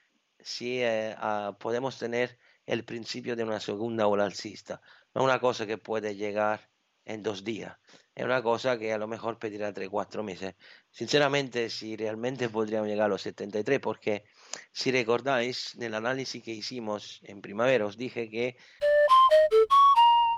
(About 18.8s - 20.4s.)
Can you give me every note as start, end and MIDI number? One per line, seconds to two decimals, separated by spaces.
18.81 19.08 74
19.09 19.28 84
19.30 19.45 75
19.51 19.63 69
19.70 19.93 85
19.96 20.33 82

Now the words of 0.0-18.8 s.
si eh, podemos tener el principio de una segunda ola alcista. No es una cosa que puede llegar en dos días. Es una cosa que a lo mejor pedirá tres, cuatro meses. Sinceramente, si realmente podríamos llegar a los 73, porque si recordáis, en el análisis que hicimos en primavera, os dije que